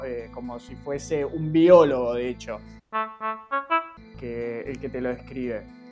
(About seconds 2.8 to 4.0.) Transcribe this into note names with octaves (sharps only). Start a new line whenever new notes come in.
A3
A3
C#4
E4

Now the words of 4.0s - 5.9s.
que, el que te lo describe.